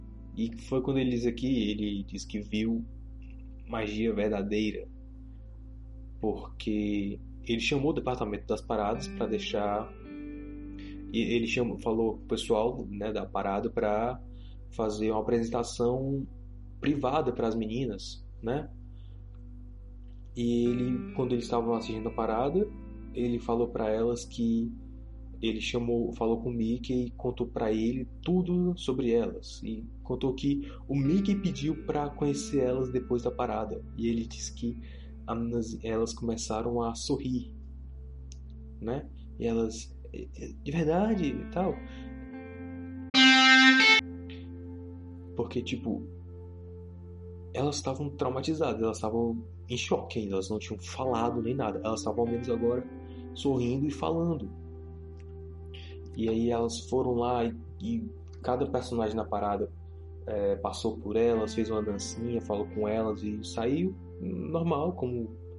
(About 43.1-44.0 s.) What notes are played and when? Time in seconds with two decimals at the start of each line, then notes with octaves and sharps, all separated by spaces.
43.15 C4
43.80 A4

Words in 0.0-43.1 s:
E foi quando ele diz aqui, ele diz que viu magia verdadeira, porque ele chamou o departamento das paradas para deixar e ele chamou, falou pro pessoal né, da parada para fazer uma apresentação privada para as meninas, né? E ele, quando eles estavam assistindo a parada, ele falou para elas que ele chamou, falou com o Mickey e contou para ele tudo sobre elas e contou que o Mickey pediu para conhecer elas depois da parada e ele disse que elas começaram a sorrir, né? E elas, de verdade e tal.